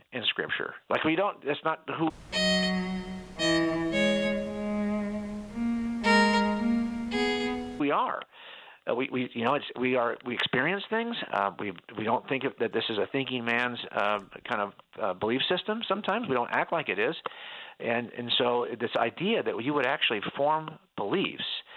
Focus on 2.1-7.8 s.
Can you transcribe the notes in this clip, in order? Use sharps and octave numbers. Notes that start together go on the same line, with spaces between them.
F#3 D#5
E3 D#5
G#3 C#5
G#3
A#3
G#3 A#4
A#3
B3 G#4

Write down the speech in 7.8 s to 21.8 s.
we are. Uh, we, we you know it's we are we experience things. Uh, we we don't think of, that this is a thinking man's uh, kind of uh, belief system sometimes. We don't act like it is. And and so this idea that you would actually form beliefs